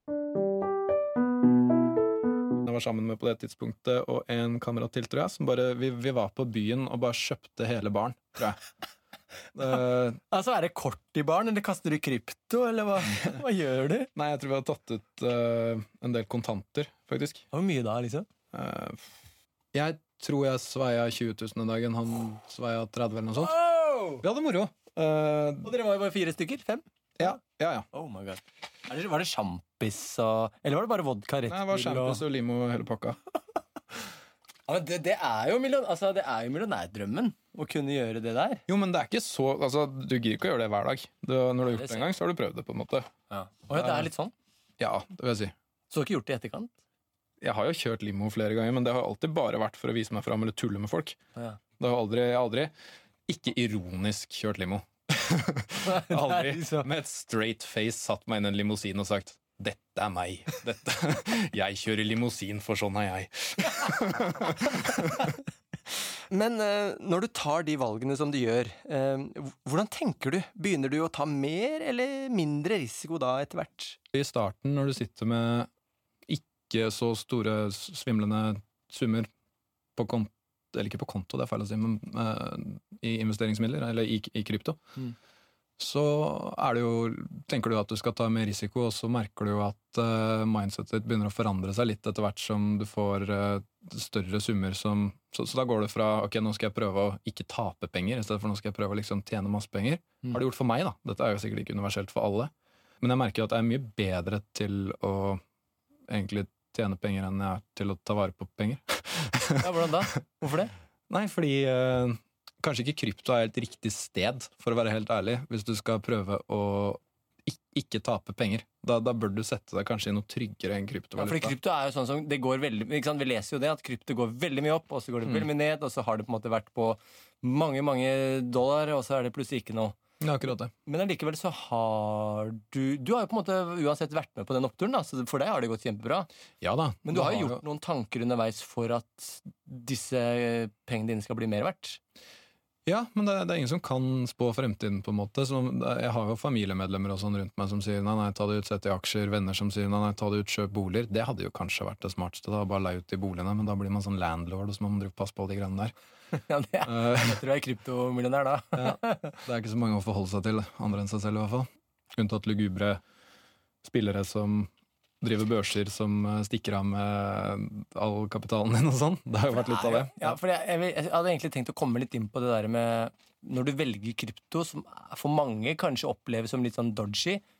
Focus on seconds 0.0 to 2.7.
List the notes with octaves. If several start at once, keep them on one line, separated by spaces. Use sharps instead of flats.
D4
G3
G4
D5
B3
B2
E4
A4
B3
B2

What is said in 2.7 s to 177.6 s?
jeg var sammen med på det tidspunktet, og en kamerat til, tror jeg, som bare Vi, vi var på byen og bare kjøpte hele baren, tror jeg. Uh, Altså, Er det kort i baren, eller kaster du krypto, eller hva, hva gjør du? nei, jeg tror vi har tatt ut uh, en del kontanter, faktisk. Hvor mye da, liksom? Uh, jeg tror jeg sveia 20 000 den dagen. Han sveia 30 eller noe sånt. Oh! Vi hadde moro. Og dere var jo bare fire stykker? Fem? Ja, ja, ja. Oh my god. Er det, var det sjampis og Eller var det bare vodka rett Nei, det var sjampis og limo hele pakka. Ja, men det, det, er million, altså, det er jo millionærdrømmen å kunne gjøre det der. Jo, men det er ikke så altså, Du gidder ikke å gjøre det hver dag. Du, når du har gjort det en gang, så har du prøvd det. på en måte Ja. Og det er litt sånn. Ja, det vil jeg si. Så du har ikke gjort det i etterkant? Jeg har jo kjørt limo flere ganger, men det har alltid bare vært for å vise meg fram eller tulle med folk. Ja. Det har aldri, aldri ikke ironisk kjørt limo. Jeg har aldri med et straight face satt meg inn i en limousin og sagt 'Dette er meg'. Dette. Jeg kjører limousin, for sånn er jeg. Men eh, når du tar de valgene som du gjør, eh, hvordan tenker du? Begynner du å ta mer eller mindre risiko da etter hvert? I starten, når du sitter med ikke så store svimlende summer på konto Eller ikke på konto, det er feil å si, men uh, i investeringsmidler, eller i, i krypto, Mm. så er det jo Tenker du at du skal ta mer risiko, og så merker du jo at uh, mindsetet ditt begynner å forandre seg litt etter hvert som du får uh, større summer som så, så da går det fra ok, nå skal jeg prøve å ikke tape penger, i stedet for nå skal jeg prøve å liksom tjene masse penger. Mm. Har det gjort for meg, da. Dette er jo sikkert ikke universelt for alle. Men jeg merker at jeg er mye bedre til å egentlig tjene penger enn jeg er til å ta vare på penger. Ja, hvordan da? Hvorfor det? Nei, fordi eh, kanskje ikke krypto er helt riktig sted, for å være helt ærlig, hvis du skal prøve å ikke tape penger. Da, da bør du sette deg kanskje i noe tryggere enn kryptovaluta. Ja, fordi krypto er jo sånn som det går veldig, ikke sant? Vi leser jo det, at krypto går veldig mye opp, og så går det veldig mye ned, og så har det på en måte vært på mange, mange dollar, og så er det plutselig ikke noe. Ja, akkurat det. Men allikevel så har du Du har jo på en måte uansett vært med på den oppturen, da, så for deg har det gått kjempebra. Ja da. Men du har jo gjort noen tanker underveis for at disse pengene dine skal bli mer verdt. Ja, men det, det er ingen som kan spå fremtiden, på en måte. Så jeg har jo familiemedlemmer og sånn rundt meg som sier nei, nei, ta det ut, sett i aksjer. Venner som sier nei, nei, ta det ut, kjøp boliger. Det hadde jo kanskje vært det smarteste, da, bare leie ut de boligene. Men da blir man sånn landlord, og så må man passe på de greiene der. Ja, det er, Eh, jeg tror jeg er kryptomillionær da. ja, det er ikke så mange å forholde seg til, andre enn seg selv i hvert fall. Unntatt lugubre spillere som driver børser som eh, stikker av med all kapitalen din og sånn. Det har jo vært litt av det. Ja, for jeg, jeg, jeg hadde egentlig tenkt å komme litt inn på det der med Når du velger krypto, som for mange kanskje oppleves som litt sånn dodgy